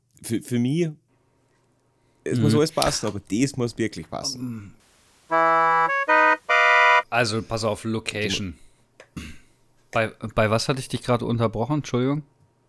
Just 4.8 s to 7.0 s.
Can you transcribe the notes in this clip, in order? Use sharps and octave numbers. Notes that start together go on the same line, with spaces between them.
E3 E4
C#5
D#4 B4 D#5
B4 D#5 F5 B5 D6